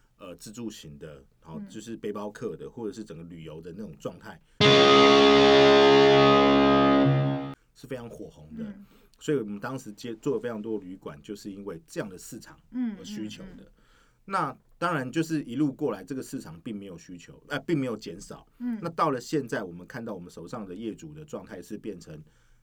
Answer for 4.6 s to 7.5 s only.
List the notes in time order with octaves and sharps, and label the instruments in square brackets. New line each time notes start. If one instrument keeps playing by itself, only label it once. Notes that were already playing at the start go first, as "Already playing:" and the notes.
[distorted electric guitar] C#3 G#3